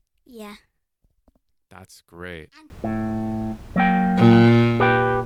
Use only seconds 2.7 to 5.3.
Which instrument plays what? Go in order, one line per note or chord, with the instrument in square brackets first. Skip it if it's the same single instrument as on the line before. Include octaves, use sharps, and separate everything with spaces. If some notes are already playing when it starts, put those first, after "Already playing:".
[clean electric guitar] A2
F#3 A#3 G5
[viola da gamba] A#2
[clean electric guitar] G4 B4 G5